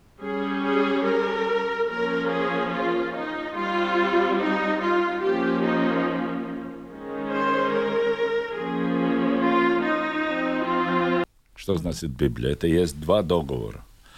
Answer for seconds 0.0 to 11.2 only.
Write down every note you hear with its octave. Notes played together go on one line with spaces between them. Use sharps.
G3 C#4 G#4
G#4
A#4
F3 A#3 C#4 A#4
G#4
F4
D#4
G3 C4 F4
D#4
F4
F3 A#3 C#4 G4
D#4
D#3 G#3 C#4
C5
A#4
F3 A#3 C#4 G#4
F4
D#4
F3 C4
F4